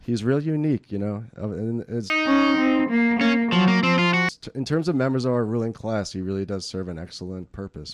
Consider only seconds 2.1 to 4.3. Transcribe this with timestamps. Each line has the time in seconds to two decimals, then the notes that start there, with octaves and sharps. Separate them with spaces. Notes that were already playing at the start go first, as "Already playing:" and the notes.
Already playing: D#4
2.27 C#4
2.58 C4
2.89 A#3
3.20 A#3 C#4
3.52 F3 F#3
3.68 A#3
3.82 F3 C4
3.99 F4
4.14 F#4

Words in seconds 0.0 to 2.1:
He's real unique, you know. Uh, In,